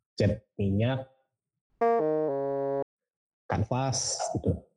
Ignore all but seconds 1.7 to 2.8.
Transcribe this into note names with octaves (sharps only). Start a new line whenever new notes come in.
A#3
D#3
C#3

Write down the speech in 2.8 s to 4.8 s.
kanvas gitu.